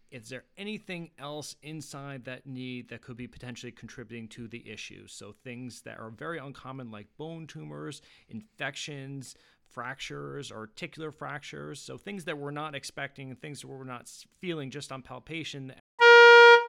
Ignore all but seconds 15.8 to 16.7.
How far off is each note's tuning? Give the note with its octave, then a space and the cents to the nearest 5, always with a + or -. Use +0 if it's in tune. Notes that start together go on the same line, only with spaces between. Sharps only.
A#4 +25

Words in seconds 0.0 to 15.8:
is there anything else inside that knee that could be potentially contributing to the issue? So, things that are very uncommon, like bone tumors, infections, fractures, articular fractures. So, things that we're not expecting, things that we're not feeling just on palpation, the